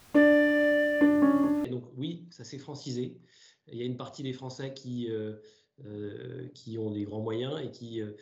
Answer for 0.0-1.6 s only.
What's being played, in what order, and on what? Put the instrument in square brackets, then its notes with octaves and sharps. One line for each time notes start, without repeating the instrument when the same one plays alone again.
[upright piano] D4 [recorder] D5
[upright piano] D4
C#4
D4